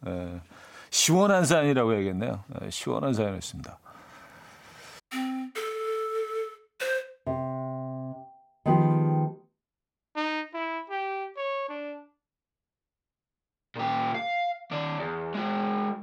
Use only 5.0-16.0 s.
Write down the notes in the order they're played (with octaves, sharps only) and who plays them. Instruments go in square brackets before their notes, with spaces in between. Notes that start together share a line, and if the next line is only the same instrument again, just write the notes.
[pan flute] C4
A4
C5
[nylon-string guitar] C3
D#3 F3 G#3 B3 G4
[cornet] D#4
E4
G4
C#5
D4
[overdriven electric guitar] A#2 G4
F5
D#3 D5
E2
G#3 F#4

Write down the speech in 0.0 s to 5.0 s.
예. 시원한 사연이라고 해야겠네요. 예, 시원한 사연이었습니다.